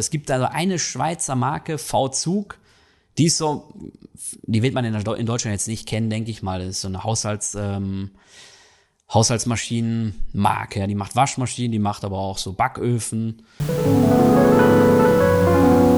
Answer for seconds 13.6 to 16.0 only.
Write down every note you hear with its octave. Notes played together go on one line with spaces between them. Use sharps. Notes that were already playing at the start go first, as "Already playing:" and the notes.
Already playing: D3
F3 B4
A4
G#2 C#4
B3
G#2 A3
B3
F3 F4
G#4
F3 C#5
B4
G#2 A4
B4
G#2
F3
A4
F3 B4
F#2 C#5
F#2
F4
F3 C#4
B3
F3